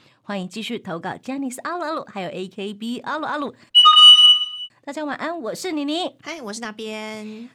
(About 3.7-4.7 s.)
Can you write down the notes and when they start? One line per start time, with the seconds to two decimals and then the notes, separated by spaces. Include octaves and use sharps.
3.75 F#7
3.85 D#6
3.94 F#7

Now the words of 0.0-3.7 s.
欢迎继续投稿 j a n i c e 阿鲁阿鲁，还有 AKB 阿鲁阿鲁。